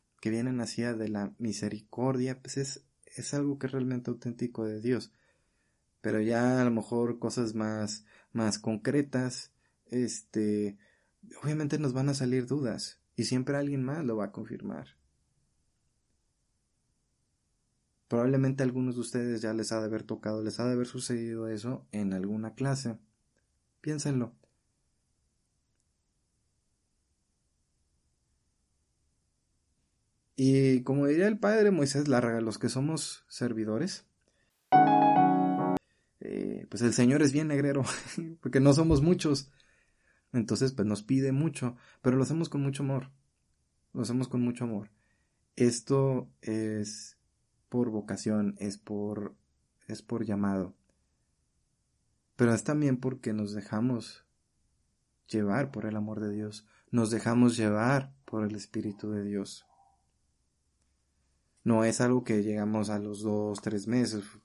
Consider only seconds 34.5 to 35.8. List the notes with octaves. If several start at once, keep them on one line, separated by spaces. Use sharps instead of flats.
D#3 G#3 C#4 F#5
G#5
G#5
D#3 F#3 C#4 F#5
D#3 F#3 C#4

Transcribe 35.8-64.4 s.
eh, pues el Señor es bien negrero, porque no somos muchos. Entonces, pues nos pide mucho, pero lo hacemos con mucho amor. Lo hacemos con mucho amor. Esto es por vocación, es por, es por llamado. Pero es también porque nos dejamos llevar por el amor de Dios, nos dejamos llevar por el Espíritu de Dios. No es algo que llegamos a los dos, tres meses,